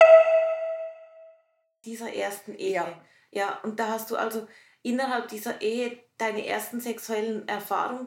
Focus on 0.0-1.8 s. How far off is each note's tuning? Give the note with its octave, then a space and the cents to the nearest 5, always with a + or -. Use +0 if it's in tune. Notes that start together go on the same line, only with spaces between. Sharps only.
E5 -25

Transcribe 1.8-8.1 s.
dieser ersten Ehe. Ja. ja, und da hast du also innerhalb dieser Ehe deine ersten sexuellen Erfahrungen